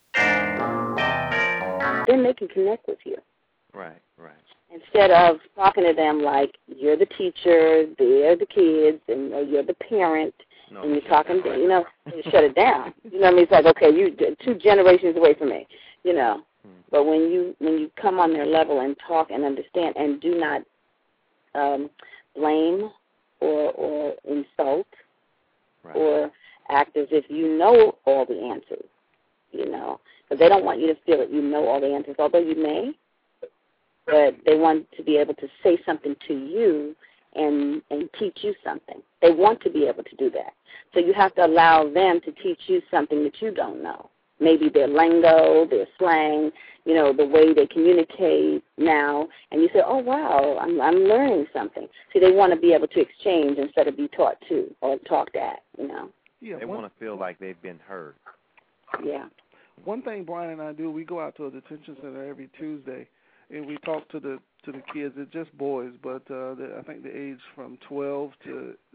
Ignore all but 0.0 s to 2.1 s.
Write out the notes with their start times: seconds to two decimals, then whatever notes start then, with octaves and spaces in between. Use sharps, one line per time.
0.14 E2 G#2 D4 A#4 C5 A#5
0.57 G1 A#2
0.97 E2 C3 D#5 G5 A5
1.31 F3 A#4 C#5 D5
1.61 F#2
1.80 B2 A3 C#4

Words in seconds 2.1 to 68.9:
Then they can connect with you. Right. Right. Instead of talking to them like you're the teacher, they're the kids, and you're the parent, No. and you're talking, to, you know, you shut it down. You know what I mean? It's like, okay, you two generations away from me, you know. Hmm. But when you when you come on their level and talk and understand, and do not um, blame or or insult Right. or act as if you know all the answers, you know, because they don't want you to feel that you know all the answers, although you may, but they want to be able to say something to you and and teach you something. They want to be able to do that. So you have to allow them to teach you something that you don't know. Maybe their lingo, their slang, you know, the way they communicate now, and you say, "Oh wow, I'm I'm learning something." See, they want to be able to exchange instead of be taught to or talked at, you know. Yeah, They one, want to feel like they've been heard. Yeah. one thing Brian and I do, we go out to a detention center every Tuesday, and we talk to the to the kids. It's just boys, but uh, I think the age from 12 to